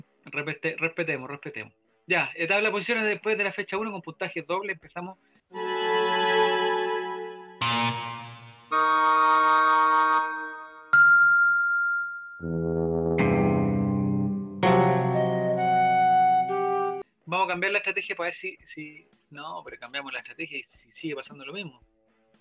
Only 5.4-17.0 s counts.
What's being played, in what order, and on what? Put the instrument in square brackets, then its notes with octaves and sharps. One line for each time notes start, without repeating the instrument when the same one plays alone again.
[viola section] F#3 A4 G#5 A5 B5
[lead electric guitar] A#2
[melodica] D#4 A#4 C#6 D#6
[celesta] F6
[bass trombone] E2
[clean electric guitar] G2 C3
[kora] C3 F3 F#3
[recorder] D#5
F#5
G4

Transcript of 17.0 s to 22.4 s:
Vamos a cambiar la estrategia para ver si, si. No, pero cambiamos la estrategia y si sigue pasando lo mismo.